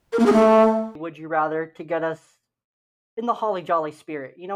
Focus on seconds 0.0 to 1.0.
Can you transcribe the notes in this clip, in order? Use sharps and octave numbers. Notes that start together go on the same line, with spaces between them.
A#4
A#3
G#4
A3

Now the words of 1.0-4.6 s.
would you rather to get us in the holly jolly spirit. You know